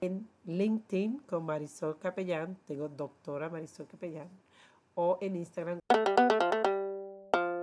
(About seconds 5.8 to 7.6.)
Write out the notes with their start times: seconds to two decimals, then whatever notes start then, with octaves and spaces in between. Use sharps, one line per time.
5.90 B3
5.94 A3
6.06 G3
6.17 B3
6.30 A3
6.40 F3
6.52 A3
6.64 G3
7.34 F3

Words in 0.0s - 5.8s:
en LinkedIn con Marisol Capellán. Tengo doctora Marisol Capellán. O en Instagram